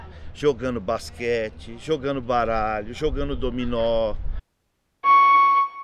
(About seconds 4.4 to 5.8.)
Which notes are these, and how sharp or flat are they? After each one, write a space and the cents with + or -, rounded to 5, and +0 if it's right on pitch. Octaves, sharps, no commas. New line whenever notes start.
C#6 +0